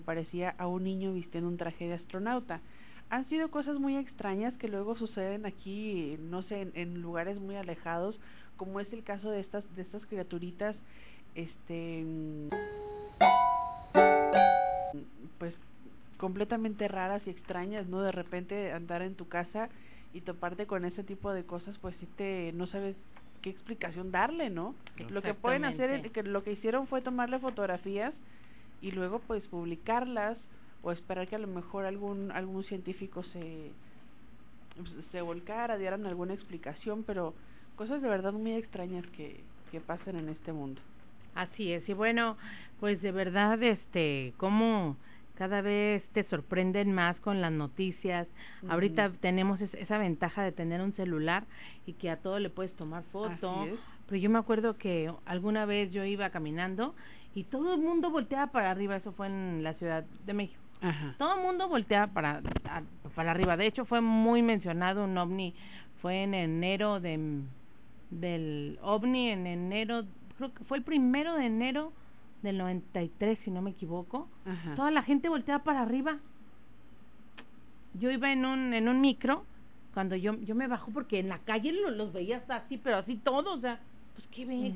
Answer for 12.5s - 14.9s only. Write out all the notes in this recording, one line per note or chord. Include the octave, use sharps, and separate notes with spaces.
G#4
F5 F#5 G#5 B5
D4 G4 A4 F#5
C#5 F#5 G5